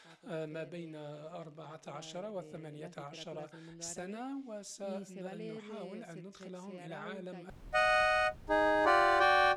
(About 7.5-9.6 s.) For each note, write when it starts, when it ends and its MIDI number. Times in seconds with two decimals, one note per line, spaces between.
7.74 8.27 75
7.74 8.27 78
8.49 8.85 63
8.49 8.85 68
8.85 9.19 65
8.85 9.19 67
8.85 9.19 74
8.85 9.19 78
9.20 9.52 66
9.20 9.52 74
9.20 9.52 79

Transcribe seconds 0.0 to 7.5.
آه، ما بين 14 و 18 سنة وسنحاول أن ندخلهم إلى عالم